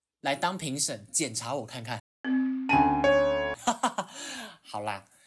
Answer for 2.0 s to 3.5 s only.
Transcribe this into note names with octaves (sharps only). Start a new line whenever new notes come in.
C4
D2 C#4 G5 G#5 D#7
C#5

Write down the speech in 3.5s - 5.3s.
哈哈哈，好啦，